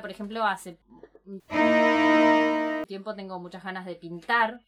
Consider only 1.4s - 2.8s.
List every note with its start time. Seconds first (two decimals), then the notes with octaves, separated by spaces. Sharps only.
1.52 A#3 D#4 E4 A#4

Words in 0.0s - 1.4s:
por ejemplo, hace un